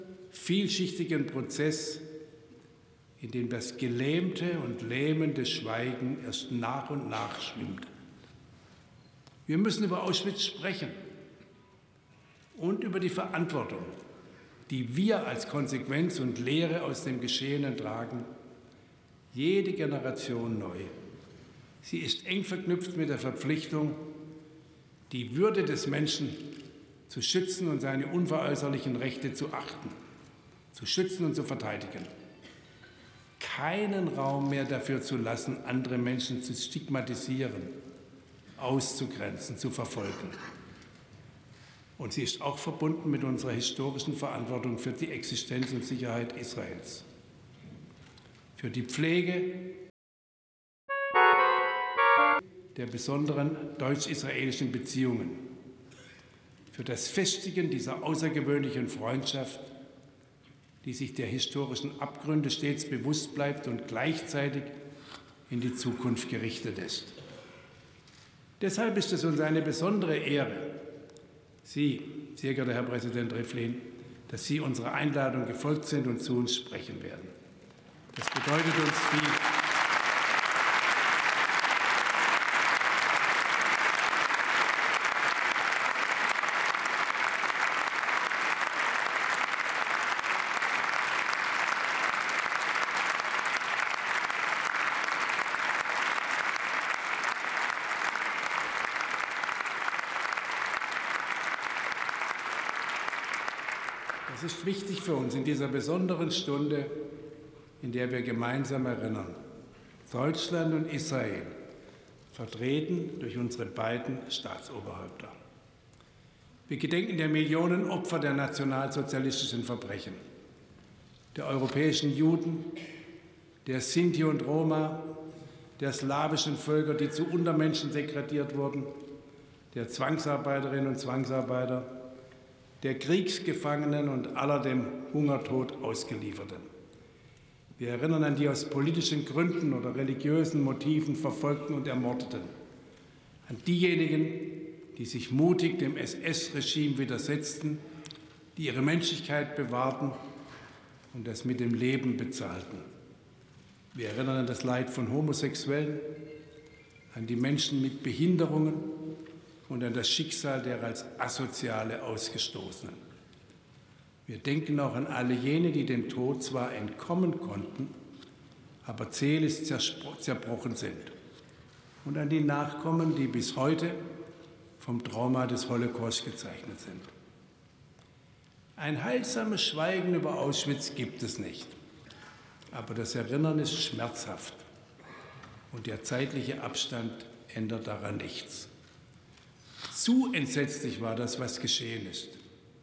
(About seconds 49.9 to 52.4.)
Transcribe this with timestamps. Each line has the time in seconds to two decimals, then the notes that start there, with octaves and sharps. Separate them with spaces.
50.89 C#5
51.14 F#4 G#4 A4 B4 A#5 C#6
51.38 C5 B5
51.67 B5
51.97 A#4 C#5 C#6 D6
52.18 D4 F5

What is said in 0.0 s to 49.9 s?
vielschichtigen Prozess, in dem das gelähmte und lähmende Schweigen erst nach und nach schwimmt. Wir müssen über Auschwitz sprechen und über die Verantwortung, die wir als Konsequenz und Lehre aus dem Geschehenen tragen, jede Generation neu. Sie ist eng verknüpft mit der Verpflichtung, die Würde des Menschen zu schützen und seine unveräußerlichen Rechte zu achten zu schützen und zu verteidigen. Keinen Raum mehr dafür zu lassen, andere Menschen zu stigmatisieren, auszugrenzen, zu verfolgen. Und sie ist auch verbunden mit unserer historischen Verantwortung für die Existenz und Sicherheit Israels, für die Pflege